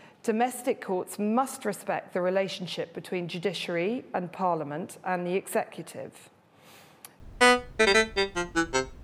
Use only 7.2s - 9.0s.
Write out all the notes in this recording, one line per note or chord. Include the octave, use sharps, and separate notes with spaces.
B3
A3
G3
A3
G3
F3
E3
C3